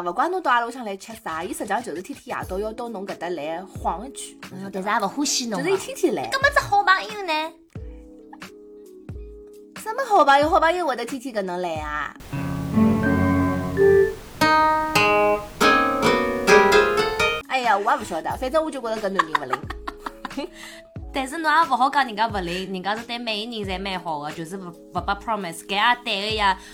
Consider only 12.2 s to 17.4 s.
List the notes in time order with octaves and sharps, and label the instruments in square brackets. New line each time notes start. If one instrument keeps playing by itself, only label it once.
[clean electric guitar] F2 C#3
[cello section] G2 A3
[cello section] F#2 [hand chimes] C#4 G6
[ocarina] G4 [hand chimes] A4 A6
[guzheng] D#4
G#3
[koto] A#3 C4 C#4 D#4 F#5 G#5
A#3 B3 F#4
G3 G#3 G4 G#4 A#4 E5
F4 G#4 C5 E5 F5
A4 F#5
A#4 D#5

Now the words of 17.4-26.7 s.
哎呀，我也勿晓得，反正我就觉着搿男人勿灵。但是侬也勿好讲人家勿灵，人家是对每个人侪蛮好的，就是勿勿拨 promise，搿也对个呀。